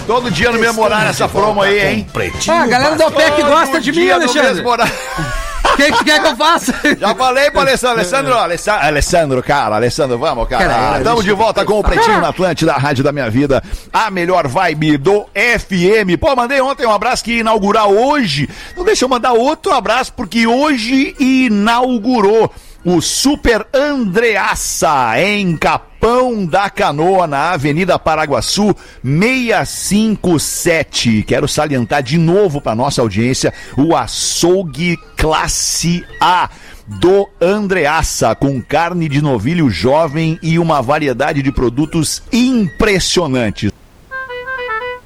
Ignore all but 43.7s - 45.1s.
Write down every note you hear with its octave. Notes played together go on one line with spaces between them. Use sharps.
C5
B4
C5
B4
A4
B4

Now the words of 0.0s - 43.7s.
Todo dia no mesmo horário essa promo aí, hein? Pretinho Ah, a galera do. OPEC gosta de mim, Alexandre. O que que quer que eu faça? Já falei pro Alessandro, Alessandro, Alessandro, Alessandro, cara, Alessandro, vamos, cara. Estamos de volta com o Pretinho na Atlântida, a rádio da minha vida, a melhor vibe do FM. Pô, mandei ontem um abraço que ia inaugurar hoje. Não deixa eu mandar outro abraço, porque hoje inaugurou o Super Andreaça em Capão da Canoa, na Avenida Paraguaçu 657. Quero salientar de novo para nossa audiência o açougue classe A do Andreaça, com carne de novilho jovem e uma variedade de produtos impressionante.